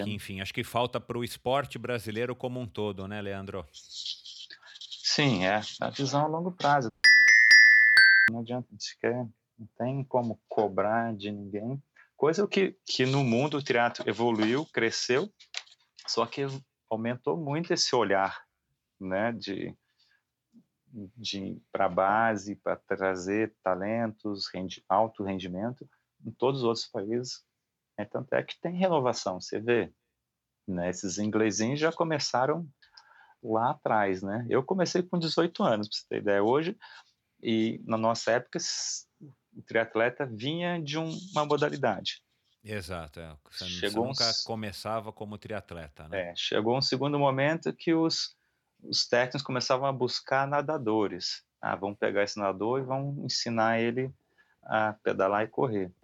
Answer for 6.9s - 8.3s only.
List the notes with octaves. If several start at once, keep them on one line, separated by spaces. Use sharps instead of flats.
A6 B6
A#6 C7
A6 B6
G6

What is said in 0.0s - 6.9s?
que enfim, acho que falta para o esporte brasileiro como um todo, né, Leandro? Sim, é a visão a longo prazo.